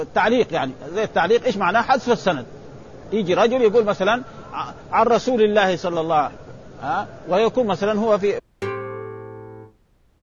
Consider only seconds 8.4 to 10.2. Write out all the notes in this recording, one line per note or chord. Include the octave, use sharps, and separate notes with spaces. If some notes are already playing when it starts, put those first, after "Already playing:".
A2 C4 G4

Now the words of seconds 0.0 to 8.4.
التعليق يعني زي التعليق إيش معناه؟ حذف السند. يجي رجل يقول مثلا عن رسول الله صلى الله عليه وسلم. ها؟ ويكون مثلا هو في